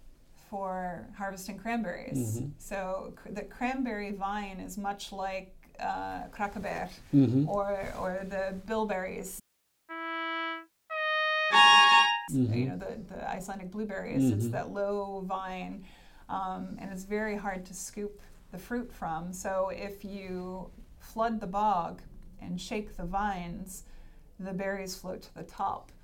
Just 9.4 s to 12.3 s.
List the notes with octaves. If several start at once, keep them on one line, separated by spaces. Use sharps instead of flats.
E4
D#5
G#5 A#5 C#6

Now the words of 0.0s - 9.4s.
for harvesting cranberries. Mhm. So cr- the cranberry vine is much like uh, krakabær hmm or, or the bilberries,